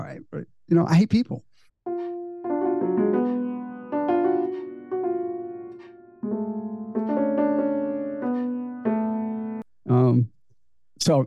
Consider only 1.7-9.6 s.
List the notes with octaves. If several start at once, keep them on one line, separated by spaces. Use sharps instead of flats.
F4
F4
D4
F#4
F4
F#3
G#3
B3
D4
F4
F#4
F#4
F4
G#3
A3
A3
D4
C#4
D4
C#4
B3
A3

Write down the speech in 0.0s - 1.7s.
right, but you know, I hate people."